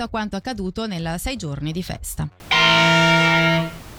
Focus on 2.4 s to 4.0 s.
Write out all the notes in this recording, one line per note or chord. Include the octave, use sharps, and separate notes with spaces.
E3 A#4 C6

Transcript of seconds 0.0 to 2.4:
a quanto accaduto nel sei giorni di festa.